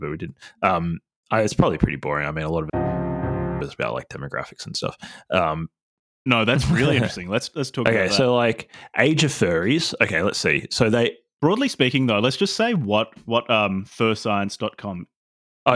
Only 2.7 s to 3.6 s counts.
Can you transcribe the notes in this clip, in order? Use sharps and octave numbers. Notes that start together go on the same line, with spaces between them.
C#2 C3 F3 C4 D#5 F#5
C#2 C3 F3 C4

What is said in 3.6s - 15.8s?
it's about like demographics and stuff. Um, no, that's really interesting. Let's let's talk. About Okay, so like age of furries. Okay, let's see. So they broadly speaking, though, let's just say what what um furscience.com. Oh